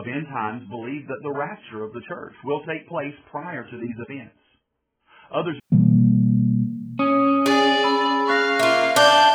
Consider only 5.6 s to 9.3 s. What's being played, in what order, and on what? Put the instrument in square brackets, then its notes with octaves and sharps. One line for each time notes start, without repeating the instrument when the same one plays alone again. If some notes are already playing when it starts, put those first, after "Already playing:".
[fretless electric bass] B2 E3 G3 A#3
[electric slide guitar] C#4 [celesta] D#6
[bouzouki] G#4 [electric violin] D5
[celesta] B5 E6
[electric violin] F5 [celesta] C#6 F#6 A#6
[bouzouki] A#3 F4 [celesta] E5
[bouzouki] D4 [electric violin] G6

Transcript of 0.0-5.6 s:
end times believe that the rapture of the church will take place prior to these events. Others